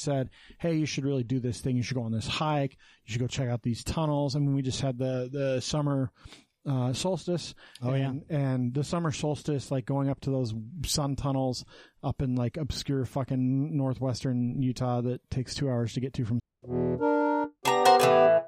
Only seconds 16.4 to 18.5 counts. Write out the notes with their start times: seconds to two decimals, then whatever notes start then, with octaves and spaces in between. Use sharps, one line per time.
16.65 E2 B2
17.00 D4 A#4
17.65 B3 D4 G4 A#5
17.85 A#4 C5 F#5
18.00 A2 D3 E3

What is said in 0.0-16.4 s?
said, hey, you should really do this thing. You should go on this hike. You should go check out these tunnels. I mean, we just had the the summer uh, solstice. Oh, yeah. and, and the summer solstice, like going up to those sun tunnels up in like obscure fucking northwestern Utah that takes two hours to get to from